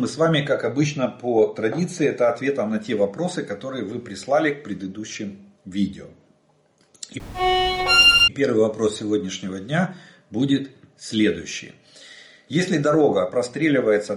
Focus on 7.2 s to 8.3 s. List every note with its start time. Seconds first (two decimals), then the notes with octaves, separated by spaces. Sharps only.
7.37 F#4
7.88 F6